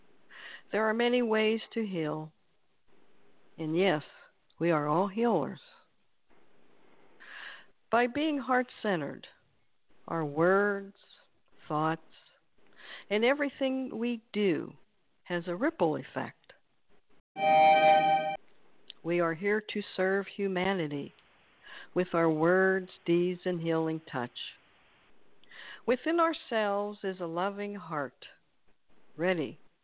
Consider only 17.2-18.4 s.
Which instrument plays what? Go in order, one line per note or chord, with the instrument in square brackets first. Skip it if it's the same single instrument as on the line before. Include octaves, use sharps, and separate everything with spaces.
[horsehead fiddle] D#5 G5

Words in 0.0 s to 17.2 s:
There are many ways to heal, and yes, we are all healers. By being heart centered, our words, thoughts, and everything we do has a ripple effect.